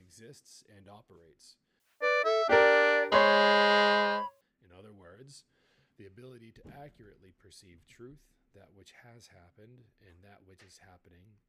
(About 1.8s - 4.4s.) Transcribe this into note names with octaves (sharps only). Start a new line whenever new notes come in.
B4 D5
A4 E5
D4 G4 A#4 D5
G#3 C5 C#5 B5 C6